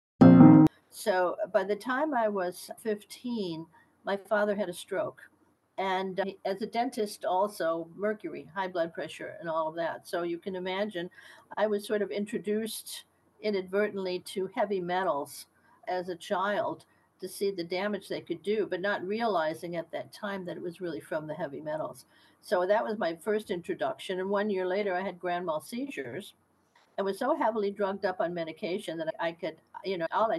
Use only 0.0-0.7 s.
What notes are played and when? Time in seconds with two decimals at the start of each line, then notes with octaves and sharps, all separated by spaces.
0.21 A#1 C4
0.40 D#3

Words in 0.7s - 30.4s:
So by the time I was 15, my father had a stroke and uh, as a dentist also mercury high blood pressure and all of that. So you can imagine i was sort of introduced inadvertently to heavy metals as a child to see the damage they could do but not realizing at that time that it was really from the heavy metals. So that was my first introduction and one year later i had grand mal seizures I was so heavily drugged up on medication that I could, you know, all I